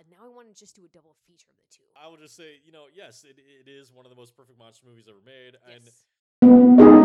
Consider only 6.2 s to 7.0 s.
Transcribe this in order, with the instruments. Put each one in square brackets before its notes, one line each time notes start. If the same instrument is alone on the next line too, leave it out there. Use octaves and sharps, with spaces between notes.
[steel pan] B3
D#4 G#4 D#5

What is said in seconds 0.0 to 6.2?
And now I want to just do a double feature of the two. I will just say, you know, yes, it, it is one of the most perfect monster movies ever made, and